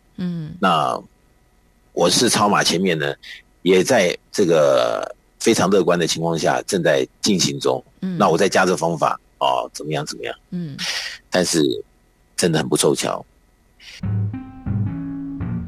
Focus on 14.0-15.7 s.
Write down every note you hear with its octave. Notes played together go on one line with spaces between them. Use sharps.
G#2 F#3
C4
G#2 B2 G3
E3 C#4
E2 A#2 F3 A#3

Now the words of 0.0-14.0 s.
嗯，那。我是超马前面呢，也在这个非常乐观的情况下正在进行中。嗯，那我再加这方法哦，怎么样？怎么样？嗯，但是真的很不凑巧，